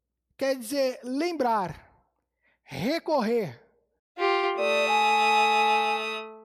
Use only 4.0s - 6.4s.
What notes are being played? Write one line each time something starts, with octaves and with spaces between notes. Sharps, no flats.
F4 G4
A3 D5 D#6
G#5